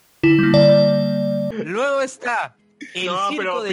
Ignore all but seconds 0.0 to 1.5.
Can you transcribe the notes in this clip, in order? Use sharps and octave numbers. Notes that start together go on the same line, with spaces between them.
D3 E4
G3 A#3
D3 D5